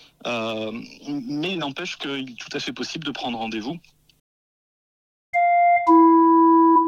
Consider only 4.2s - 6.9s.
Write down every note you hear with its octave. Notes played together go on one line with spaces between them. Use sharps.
F5
E4